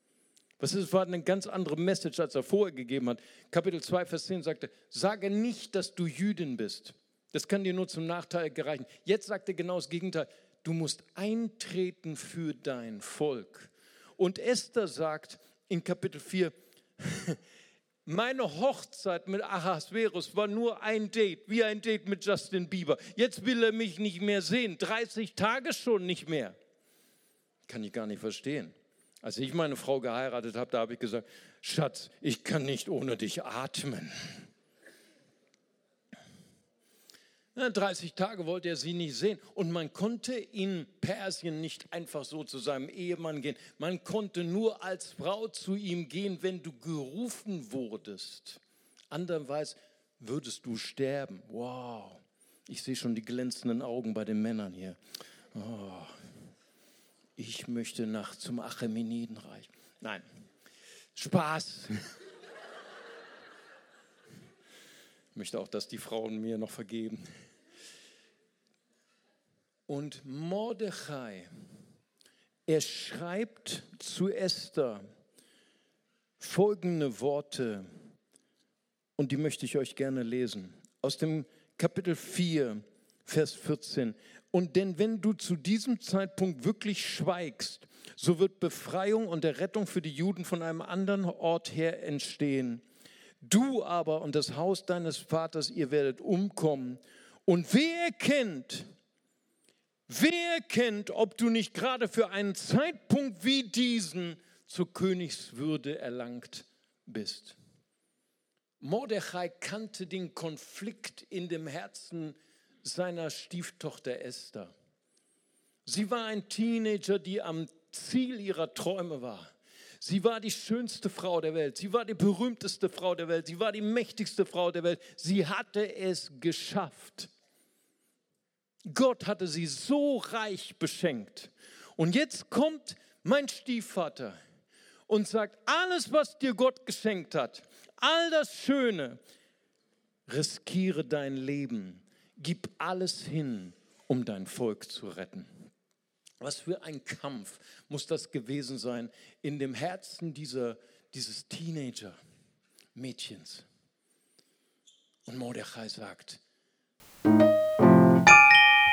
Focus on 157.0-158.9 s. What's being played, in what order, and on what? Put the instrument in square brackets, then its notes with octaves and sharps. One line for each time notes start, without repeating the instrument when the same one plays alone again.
[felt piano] A2 D#4
D#5
A2 C3 F3
[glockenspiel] G#5 D7 D#7 [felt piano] D6 F6 A6
[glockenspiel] A#6 G7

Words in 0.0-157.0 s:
Was ist, war eine ganz andere Message, als er vorher gegeben hat. Kapitel 2, Vers 10 sagte, sage nicht, dass du Jüdin bist. Das kann dir nur zum Nachteil gereichen. Jetzt sagt er genau das Gegenteil. Du musst eintreten für dein Volk. Und Esther sagt in Kapitel 4, Meine Hochzeit mit Ahasverus war nur ein Date, wie ein Date mit Justin Bieber. Jetzt will er mich nicht mehr sehen. 30 Tage schon nicht mehr. Kann ich gar nicht verstehen. Als ich meine Frau geheiratet habe, da habe ich gesagt, Schatz, ich kann nicht ohne dich atmen. 30 Tage wollte er sie nicht sehen. Und man konnte in Persien nicht einfach so zu seinem Ehemann gehen. Man konnte nur als Frau zu ihm gehen, wenn du gerufen wurdest. Andererweise würdest du sterben. Wow. Ich sehe schon die glänzenden Augen bei den Männern hier. Oh. Ich möchte nach zum Achämenidenreich. Nein, Spaß. Ich möchte auch, dass die Frauen mir noch vergeben. Und Mordechai, er schreibt zu Esther folgende Worte, und die möchte ich euch gerne lesen. Aus dem Kapitel 4, Vers 14. Und denn wenn du zu diesem Zeitpunkt wirklich schweigst, so wird Befreiung und der Rettung für die Juden von einem anderen Ort her entstehen. Du aber und das Haus deines Vaters, ihr werdet umkommen. Und wer kennt, Wer kennt, ob du nicht gerade für einen Zeitpunkt wie diesen zur Königswürde erlangt bist? Mordechai kannte den Konflikt in dem Herzen seiner Stieftochter Esther. Sie war ein Teenager, die am Ziel ihrer Träume war. Sie war die schönste Frau der Welt. Sie war die berühmteste Frau der Welt. Sie war die mächtigste Frau der Welt. Sie hatte es geschafft. Gott hatte sie so reich beschenkt. Und jetzt kommt mein Stiefvater und sagt, alles, was dir Gott geschenkt hat, all das Schöne, riskiere dein Leben, gib alles hin, um dein Volk zu retten. Was für ein Kampf muss das gewesen sein in dem Herzen dieser, dieses Teenager-Mädchens. Und Mordechai sagt,